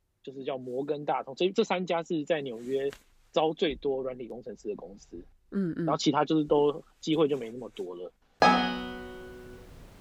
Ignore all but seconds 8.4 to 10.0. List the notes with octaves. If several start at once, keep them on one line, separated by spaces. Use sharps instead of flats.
F#3 B3 G#5